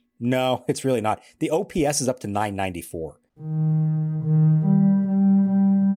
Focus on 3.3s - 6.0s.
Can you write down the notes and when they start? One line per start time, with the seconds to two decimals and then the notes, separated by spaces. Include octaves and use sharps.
3.41 D#3
4.24 D#3
4.65 G3
5.08 G3
5.49 G3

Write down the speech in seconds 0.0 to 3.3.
No, it's really not. The OPS is up to 994.